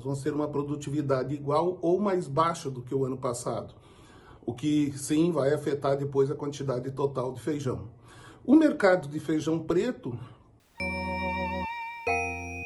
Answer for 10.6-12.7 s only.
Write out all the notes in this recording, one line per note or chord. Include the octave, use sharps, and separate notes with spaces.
E2 F#3 A#5 D7
F2 A#4 F5 G5 D#7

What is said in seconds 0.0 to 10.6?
vamos ter uma produtividade igual ou mais baixa do que o ano passado, o que sim vai afetar depois a quantidade total de feijão. O mercado de feijão preto,